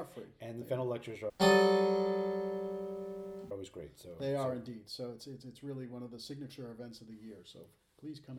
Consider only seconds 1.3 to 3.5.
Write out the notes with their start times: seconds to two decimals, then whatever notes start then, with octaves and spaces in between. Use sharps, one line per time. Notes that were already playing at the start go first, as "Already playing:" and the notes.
1.40 F#3 G3 A4 D#6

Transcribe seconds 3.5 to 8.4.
always great. So They so- are indeed. So it's, it's it's really one of the signature events of the year. So please come